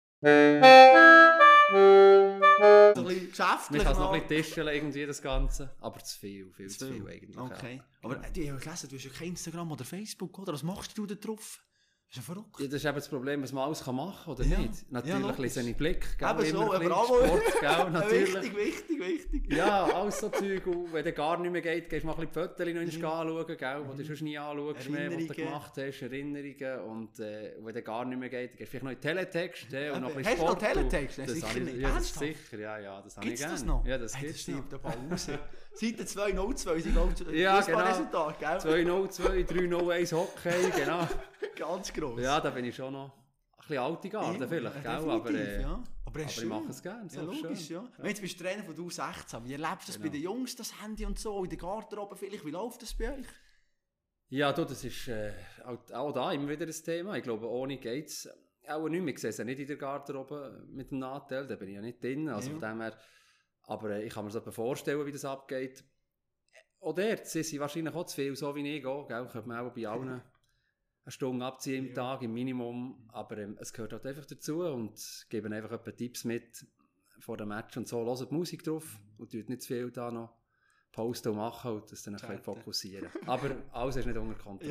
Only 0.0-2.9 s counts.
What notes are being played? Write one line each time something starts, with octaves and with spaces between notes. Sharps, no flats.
D3
C4
E4
D5
G3
D5
G#3